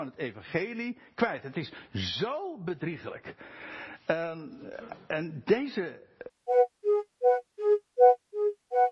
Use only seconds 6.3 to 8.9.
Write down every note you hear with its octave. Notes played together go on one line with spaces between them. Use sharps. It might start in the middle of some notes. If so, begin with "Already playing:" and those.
B4 F#5
G#4
B4 F#5
G#4
B4 F#5
G#4
B4 F#5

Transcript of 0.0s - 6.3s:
het evangelie kwijt. Het is zo bedriegelijk. En, en deze